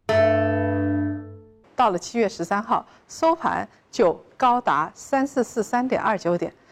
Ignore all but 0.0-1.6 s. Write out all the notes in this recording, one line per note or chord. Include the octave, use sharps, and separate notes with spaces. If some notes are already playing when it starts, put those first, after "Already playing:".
G2 A3